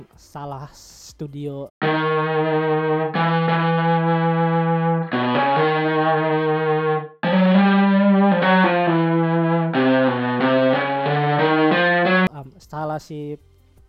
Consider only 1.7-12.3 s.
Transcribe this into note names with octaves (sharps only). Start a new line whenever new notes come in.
D#3
E3
E3
B2
C#3
D#3
F3
F#3
G3
F3
F#3
F3
E3
C3
B2
C3
C#3
D3
D#3
F3
F#3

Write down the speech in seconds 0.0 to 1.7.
salah studio,